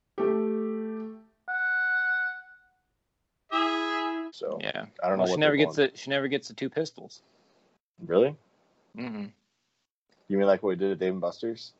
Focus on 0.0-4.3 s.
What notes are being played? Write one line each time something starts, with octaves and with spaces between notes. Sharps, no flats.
A3 G4
F#5
E4 G#4 E5